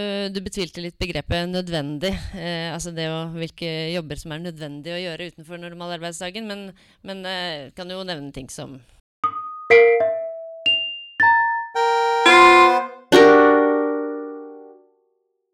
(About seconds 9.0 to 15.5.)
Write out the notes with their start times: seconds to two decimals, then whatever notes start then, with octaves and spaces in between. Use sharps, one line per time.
9.24 D#6
9.70 A#4 F5 B6 C7 D7
10.00 E5
10.66 F7
11.20 A#5 A6
11.75 A#4 G5
12.26 B3 F4 C5
13.12 D4 F#4 G4 A#4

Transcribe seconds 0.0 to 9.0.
du betvilte litt begrepet 'nødvendig', eh, altså det å, hvilke jobber som er nødvendig å gjøre utenfor normalarbeidsdagen. Men, men eh, kan jo nevne ting som